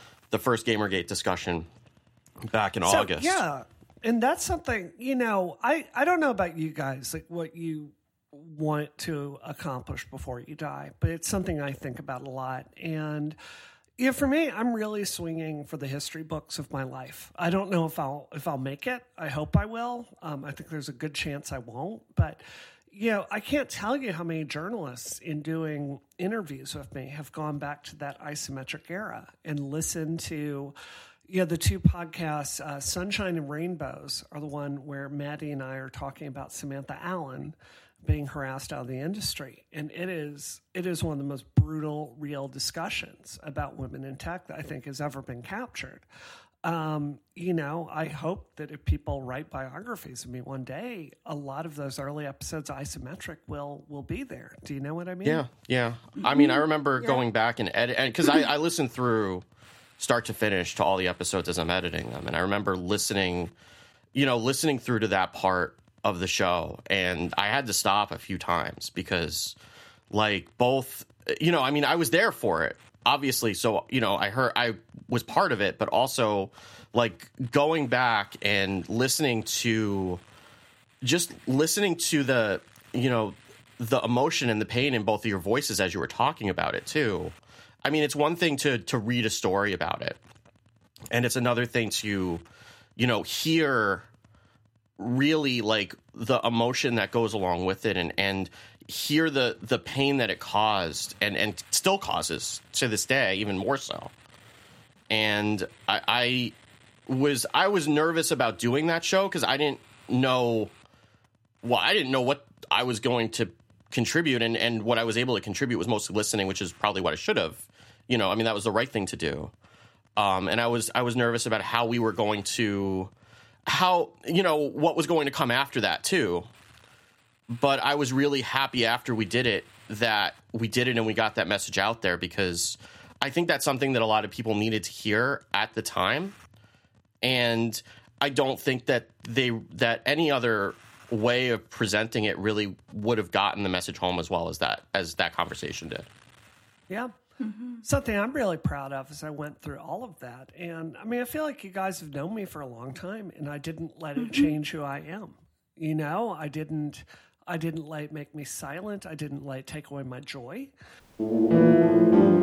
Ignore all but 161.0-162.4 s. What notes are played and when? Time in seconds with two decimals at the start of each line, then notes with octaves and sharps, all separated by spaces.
161.19 A2
161.30 A#2
161.40 A2
161.50 A#2 E3
161.81 A2 F3
162.12 G2 F3